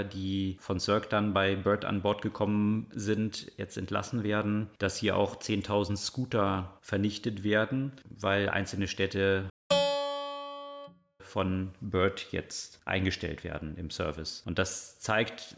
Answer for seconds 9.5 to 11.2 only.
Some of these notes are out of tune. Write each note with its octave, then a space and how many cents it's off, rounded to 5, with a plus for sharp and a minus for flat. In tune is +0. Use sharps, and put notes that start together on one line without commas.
C#4 +40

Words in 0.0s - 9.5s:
die von Cirque dann bei Bird an Bord gekommen sind, jetzt entlassen werden, dass hier auch 10.000 Scooter vernichtet werden, weil einzelne Städte